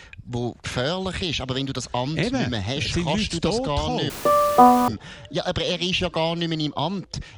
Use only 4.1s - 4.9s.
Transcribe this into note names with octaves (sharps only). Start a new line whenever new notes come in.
D5
B3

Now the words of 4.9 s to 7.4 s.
mehr. Ja, aber er ist ja gar nicht mehr im Amt.